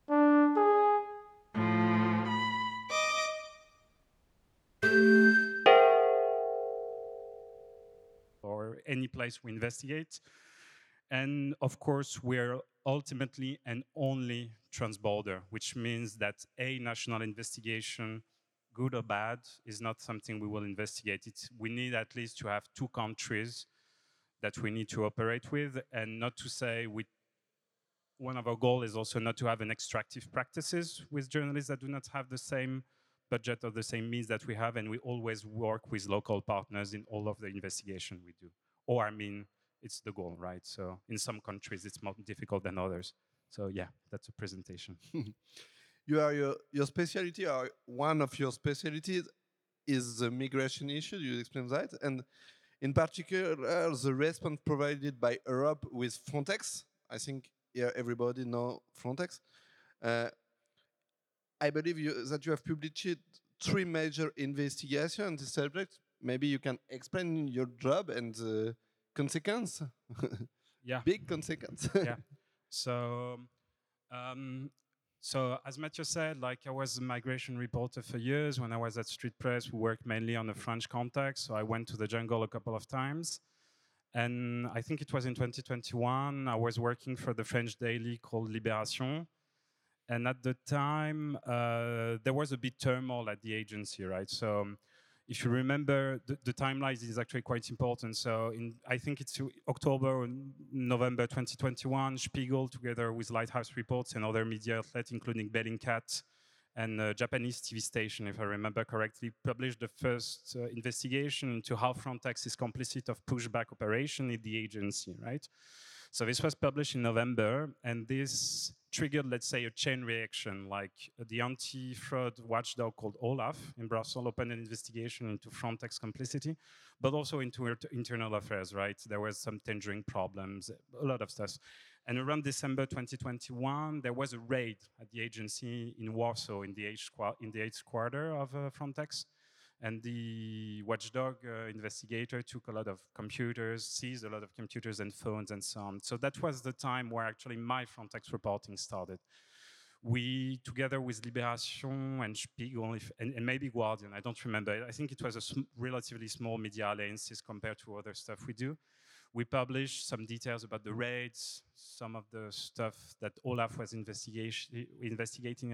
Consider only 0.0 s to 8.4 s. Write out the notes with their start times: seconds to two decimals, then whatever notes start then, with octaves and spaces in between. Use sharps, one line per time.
0.10 D4
0.56 G#4
1.54 A2 F3
2.28 B5
2.90 D#5 D6
4.83 A3 G4 G6
5.66 G#4 A#4 C5 E5 F#5 G5